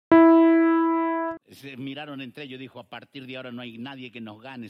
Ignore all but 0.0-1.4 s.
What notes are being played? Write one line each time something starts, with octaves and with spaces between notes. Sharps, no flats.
E4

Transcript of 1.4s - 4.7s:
Se miraron entre ellos, dijo, a partir de ahora no hay nadie que nos gane,